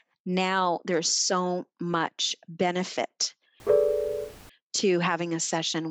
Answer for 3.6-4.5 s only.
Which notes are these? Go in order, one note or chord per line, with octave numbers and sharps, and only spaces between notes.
G#4 A4 B4 D5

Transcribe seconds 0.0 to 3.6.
Now there's so much benefit